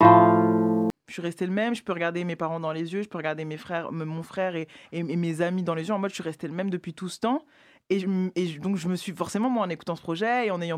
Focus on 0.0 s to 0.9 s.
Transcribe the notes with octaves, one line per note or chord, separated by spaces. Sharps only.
A2 F3 F4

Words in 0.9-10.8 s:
Je suis resté le même, je peux regarder mes parents dans les yeux, je peux regarder mes frères, mon frère et, et- et mes amis dans les yeux, en mode je suis resté le même depuis tout ce temps. Et, je donc je me suis forcément, moi, en écoutant ce projet et en ayant